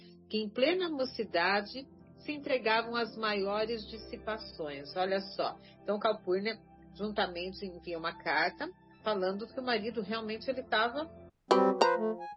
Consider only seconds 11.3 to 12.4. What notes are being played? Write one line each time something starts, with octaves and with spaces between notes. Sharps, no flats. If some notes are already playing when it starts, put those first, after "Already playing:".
F#3 G3 C4 G4 B4
F3 B4 C5 A#5
A3
G#5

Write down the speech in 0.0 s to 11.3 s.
que em plena mocidade se entregavam às maiores dissipações. Olha só. Então Calpurnia juntamente envia uma carta falando que o marido realmente ele estava,